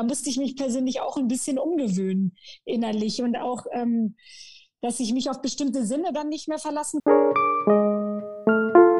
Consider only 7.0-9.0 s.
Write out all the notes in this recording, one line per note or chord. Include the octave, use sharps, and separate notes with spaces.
D4 G#4 A#4 C#5
D6
G#3 D#5
A3 F6
F4 A4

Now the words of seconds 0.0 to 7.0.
da musste ich mich persönlich auch ein bisschen umgewöhnen innerlich und auch, ähm, dass ich mich auf bestimmte Sinne dann nicht mehr verlassen